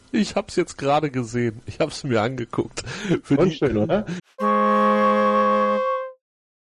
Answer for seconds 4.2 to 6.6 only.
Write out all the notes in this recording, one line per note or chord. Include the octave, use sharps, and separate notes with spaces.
G#3 C5 C#6